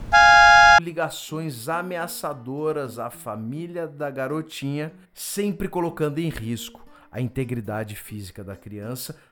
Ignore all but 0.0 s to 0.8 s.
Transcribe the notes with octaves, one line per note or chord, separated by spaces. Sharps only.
F5 G#5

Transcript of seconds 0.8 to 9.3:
ligações ameaçadoras à família da garotinha, sempre colocando em risco a integridade física da criança